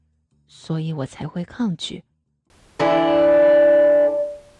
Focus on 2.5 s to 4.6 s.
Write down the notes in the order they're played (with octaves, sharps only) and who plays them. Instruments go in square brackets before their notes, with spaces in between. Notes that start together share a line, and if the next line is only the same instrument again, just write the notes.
[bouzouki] D3 E3 D4 E4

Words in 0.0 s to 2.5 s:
所以我才会抗拒，